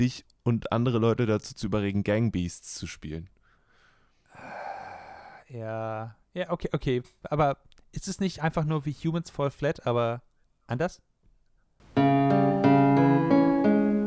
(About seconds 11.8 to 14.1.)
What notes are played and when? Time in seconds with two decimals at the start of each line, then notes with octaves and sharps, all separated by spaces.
11.97 C#3
12.30 G3
12.64 C#3
12.97 E3
13.30 C#4
13.64 G#3